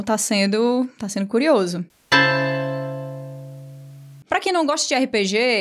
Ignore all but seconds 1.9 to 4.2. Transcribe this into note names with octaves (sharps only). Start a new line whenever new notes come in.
C#3 E4 C5 A5